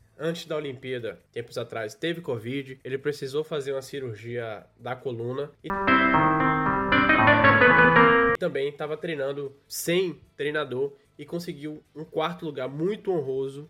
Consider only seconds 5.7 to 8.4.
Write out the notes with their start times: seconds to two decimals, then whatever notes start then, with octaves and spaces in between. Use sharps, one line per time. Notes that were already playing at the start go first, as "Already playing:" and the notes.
Already playing: G3
5.87 C4 E4 C5
6.14 D#3
6.40 C4
6.66 G3
6.92 C4 D4 D5
7.09 D#4 D#5
7.18 A2
7.27 D4 D5
7.44 A3 C#4 C#5
7.61 B3 B4
7.70 E3
7.78 B3 B4
7.96 A#3 C4 A#4